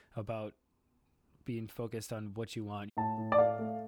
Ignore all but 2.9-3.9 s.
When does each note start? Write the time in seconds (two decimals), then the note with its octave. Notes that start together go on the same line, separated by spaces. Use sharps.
2.97 A2 A5
3.17 A2
3.32 D5
3.38 A3 F5
3.59 A3